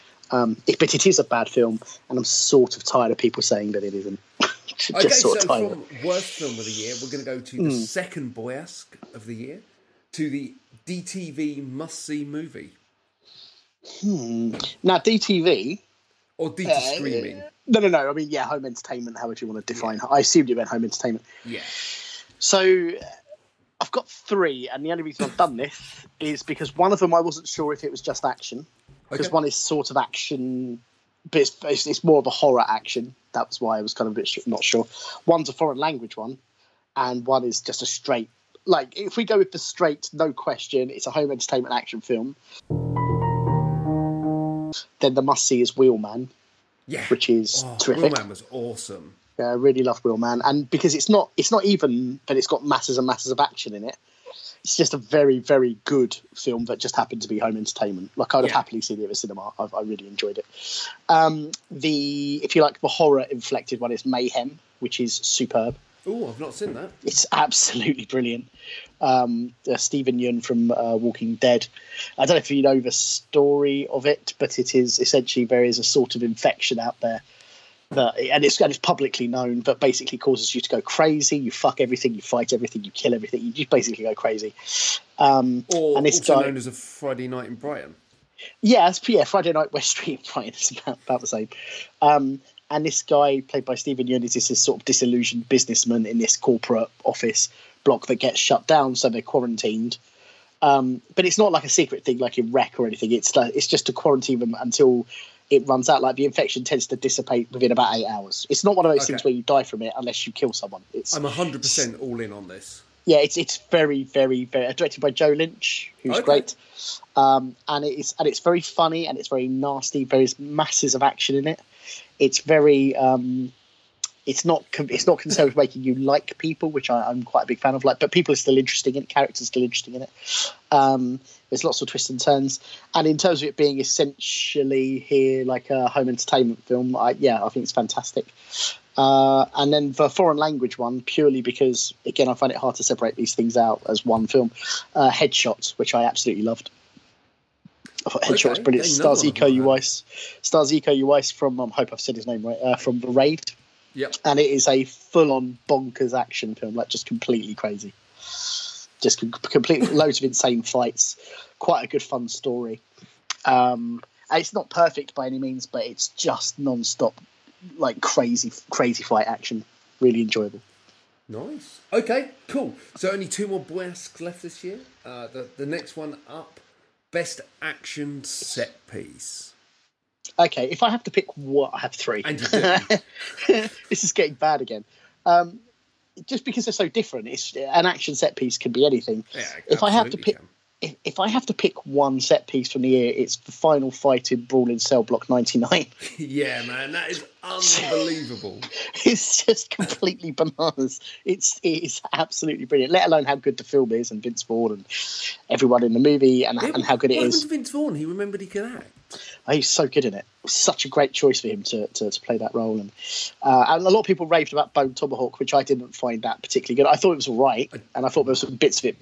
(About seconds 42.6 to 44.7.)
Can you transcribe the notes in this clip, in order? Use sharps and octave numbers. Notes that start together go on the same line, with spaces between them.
E1
B5
E1
A#5
D#2 A#5
D#3
D#3